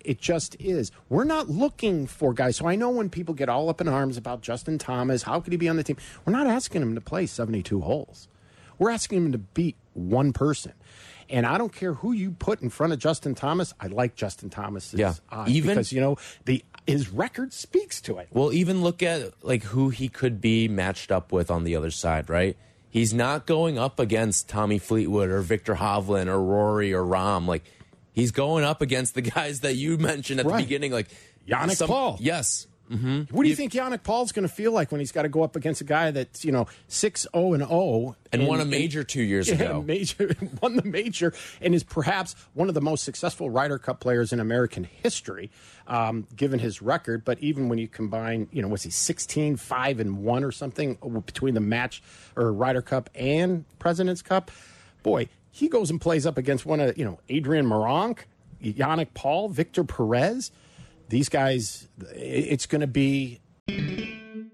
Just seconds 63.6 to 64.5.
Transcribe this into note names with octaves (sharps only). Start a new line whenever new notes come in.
G3
D3
F#3
A3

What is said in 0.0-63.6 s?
It just is. We're not looking for guys. So I know when people get all up in arms about Justin Thomas, how could he be on the team? We're not asking him to play 72 holes. We're asking him to beat one person. And I don't care who you put in front of Justin Thomas. I like Justin Thomas's Yeah. Even- because you know the his record speaks to it. Well, even look at like who he could be matched up with on the other side, right? He's not going up against Tommy Fleetwood or Viktor Hovland or Rory or Rahm. Like he's going up against the guys that you mentioned at Right. the beginning, like Yannick Paul. Yes, What do you think Yannick Paul's going to feel like when he's got to go up against a guy that's you know six zero and zero and won a major two years Yeah, ago. major won the major and is perhaps one of the most successful Ryder Cup players in American history, um, given his record. But even when you combine, you know, was he 16, 5, and 1 or something between the match or Ryder Cup and President's Cup? Boy, he goes and plays up against one of, you know, Adrian Meronk, Yannick Paul, Victor Perez. These guys, it's going to be